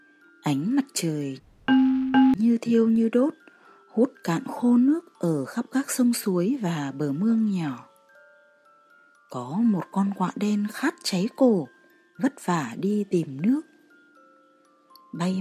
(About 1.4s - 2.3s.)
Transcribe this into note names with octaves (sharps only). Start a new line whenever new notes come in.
C4
C4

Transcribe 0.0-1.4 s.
Ánh mặt trời